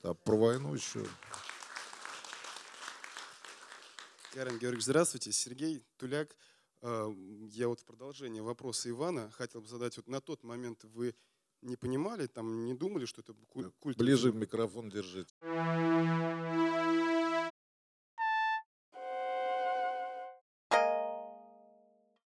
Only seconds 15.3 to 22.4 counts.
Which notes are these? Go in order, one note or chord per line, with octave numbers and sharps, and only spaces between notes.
E3
E4
A5
C5 F#5
G#3 A#3 A#4 D#5